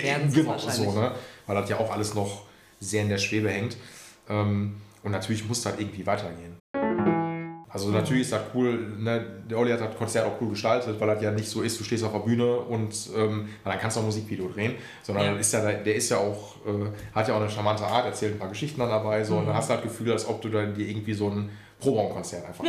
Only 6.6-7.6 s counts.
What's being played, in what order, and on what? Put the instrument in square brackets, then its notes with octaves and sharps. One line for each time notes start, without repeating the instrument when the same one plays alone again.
[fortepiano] C#4
A3
F3
G#2
E3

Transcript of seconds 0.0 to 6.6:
werden sie es genau, wahrscheinlich. so, ne? Weil das ja auch alles noch sehr in der Schwebe hängt. Ähm, und natürlich muss das irgendwie weitergehen.